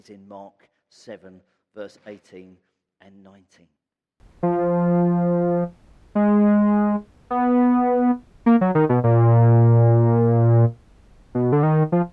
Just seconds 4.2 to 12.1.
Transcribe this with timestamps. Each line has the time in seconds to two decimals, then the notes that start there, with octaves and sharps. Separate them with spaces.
4.43 F3
6.15 G#3
7.30 B3
8.46 A#3
8.61 F#3
8.75 D#3
8.89 B2
9.04 A#2
11.35 B2
11.52 D3
11.63 D#3
11.92 F3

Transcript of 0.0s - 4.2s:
It's in Mark 7, verse 18 and 19.